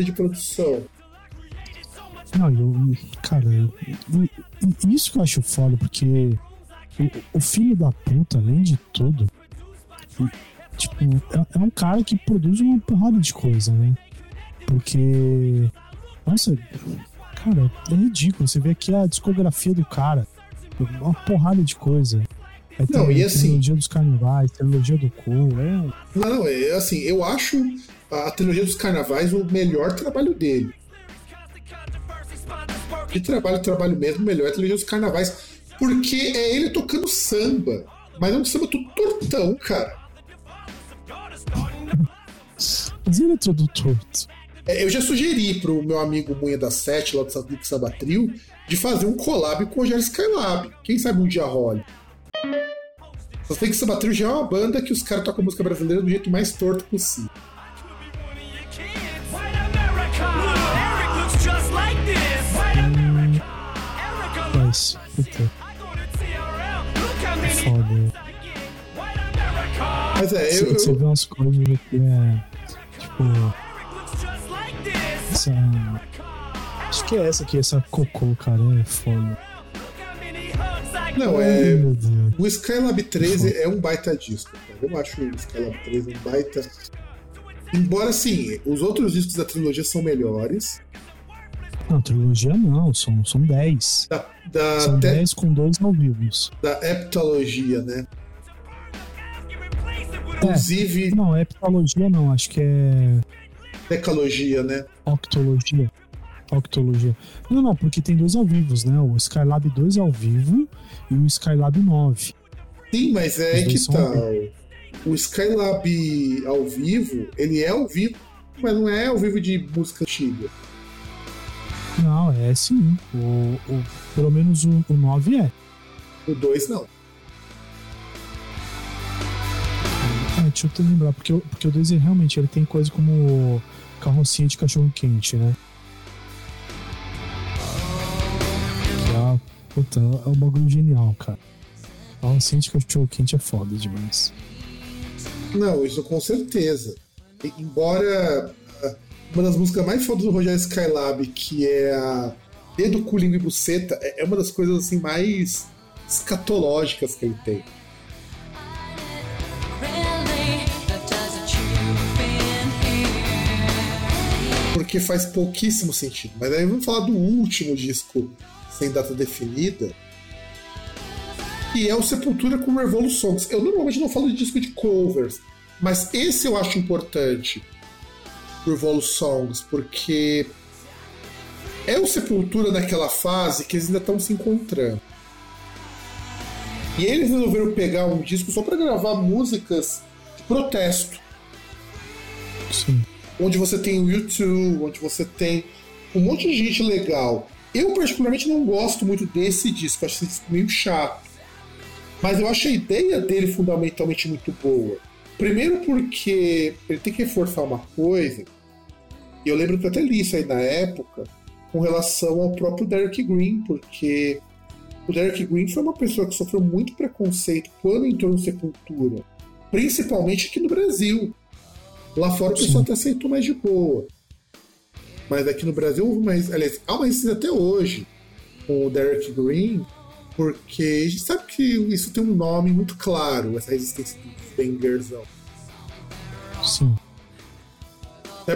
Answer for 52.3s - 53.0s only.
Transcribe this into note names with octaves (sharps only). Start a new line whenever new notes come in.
D#5
C#4
D5